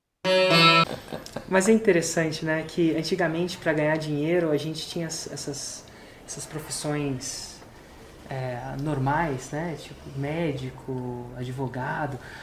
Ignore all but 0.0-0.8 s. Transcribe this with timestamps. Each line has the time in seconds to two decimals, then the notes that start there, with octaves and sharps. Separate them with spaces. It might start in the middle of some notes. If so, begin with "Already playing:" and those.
0.25 F#3
0.50 E3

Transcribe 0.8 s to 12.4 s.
Mas é interessante, né? Que antigamente, para ganhar dinheiro, a gente tinha essas, essas profissões é, normais, né? Tipo médico, advogado.